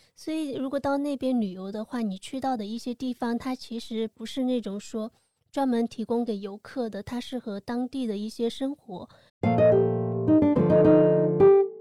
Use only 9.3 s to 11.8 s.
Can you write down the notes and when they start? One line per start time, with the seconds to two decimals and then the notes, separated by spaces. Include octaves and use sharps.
9.43 A#2 F3 A3 F5
9.58 D#5
9.72 G4
10.28 D#4
10.42 D4
10.55 D3 F3 A3 C4
10.70 D#4
10.84 D#4
11.40 G4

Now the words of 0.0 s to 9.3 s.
所以如果到那边旅游的话，你去到的一些地方，它其实不是那种说专门提供给游客的，它是和当地的一些生活